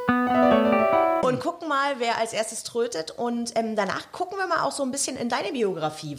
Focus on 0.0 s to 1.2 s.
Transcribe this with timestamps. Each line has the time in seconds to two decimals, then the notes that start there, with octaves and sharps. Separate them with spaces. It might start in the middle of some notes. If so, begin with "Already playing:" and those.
Already playing: B4
0.09 B3
0.27 F#5
0.30 B3 E5
0.42 D5
0.51 A3 C#5
0.65 D5
0.72 G4
0.79 E5
0.93 E4 F#5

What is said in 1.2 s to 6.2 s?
Und gucken mal, wer als erstes trötet. Und ähm, danach gucken wir mal auch so ein bisschen in deine Biografie.